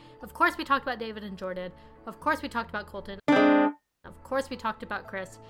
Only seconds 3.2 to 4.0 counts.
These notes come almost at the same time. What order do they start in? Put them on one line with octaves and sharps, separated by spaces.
D4 C4 G#3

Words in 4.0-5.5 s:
Of course, we talked about Chris.